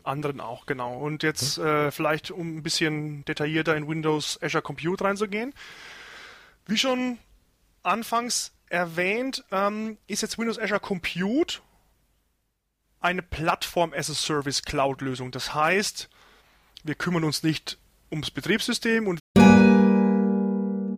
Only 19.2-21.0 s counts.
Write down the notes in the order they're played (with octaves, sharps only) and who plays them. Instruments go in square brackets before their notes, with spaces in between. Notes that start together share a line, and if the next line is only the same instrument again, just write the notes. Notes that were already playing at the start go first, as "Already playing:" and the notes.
[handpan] G3 [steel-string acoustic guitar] A#3 B4 G#5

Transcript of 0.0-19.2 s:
anderen auch, genau. Und jetzt äh, vielleicht, um ein bisschen detaillierter in Windows Azure Compute reinzugehen. Wie schon anfangs erwähnt, ähm, ist jetzt Windows Azure Compute eine Plattform as a Service Cloud Lösung. Das heißt, wir kümmern uns nicht ums Betriebssystem und